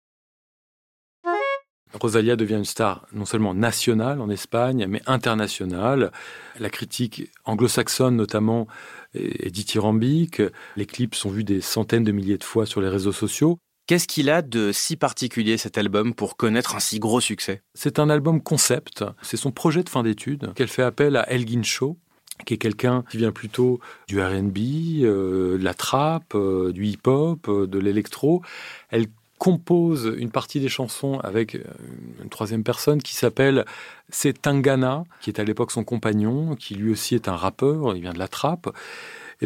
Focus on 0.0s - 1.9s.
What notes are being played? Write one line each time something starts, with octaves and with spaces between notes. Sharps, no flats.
F4
G#4
C#5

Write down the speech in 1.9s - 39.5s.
Rosalia devient une star non seulement nationale en Espagne, mais internationale. La critique anglo-saxonne notamment est dithyrambique. Les clips sont vus des centaines de milliers de fois sur les réseaux sociaux. Qu'est-ce qu'il a de si particulier cet album pour connaître un si gros succès? C'est un album concept, c'est son projet de fin d'études qu'elle fait appel à Elgin Shaw, qui est quelqu'un qui vient plutôt du R&B, euh, de la trap, euh, du hip-hop, euh, de l'électro. Elle compose une partie des chansons avec euh, une troisième personne qui s'appelle C'est Tangana, qui est à l'époque son compagnon, qui lui aussi est un rappeur, il vient de la trappe. Et